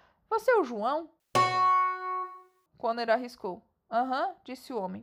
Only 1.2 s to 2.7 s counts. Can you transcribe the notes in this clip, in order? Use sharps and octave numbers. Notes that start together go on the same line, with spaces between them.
F#4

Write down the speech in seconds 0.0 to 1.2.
Você é o João?